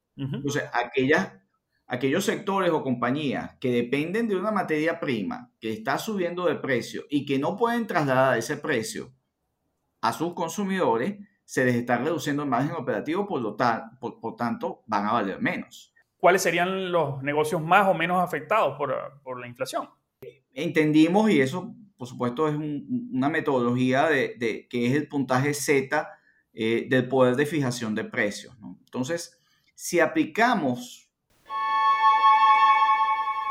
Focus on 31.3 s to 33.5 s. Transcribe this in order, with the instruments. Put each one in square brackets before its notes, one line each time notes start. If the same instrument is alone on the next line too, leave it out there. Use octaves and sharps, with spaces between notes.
[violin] A5 C#6